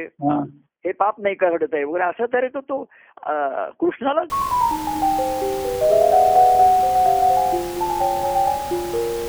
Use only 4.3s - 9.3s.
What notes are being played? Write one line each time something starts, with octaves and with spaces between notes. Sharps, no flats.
C#6
C6
B5
A#5
D#4 A5
G#5
D#4
G5
C5
G4
B4
D#5
G#4 E5
F5
D5 F#5
B4 F#5
G4 F#5
C5
F#5
G4 F5
F#5
C5
G#5
F4
F4 A5
G#5
C#5 G5
C#5 G#5
G5
D5 G#5
F4
A#4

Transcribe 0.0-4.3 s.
हा. हे पाप नाही का घडत आहे? वगैरे असं तरी तो कृष्णालाच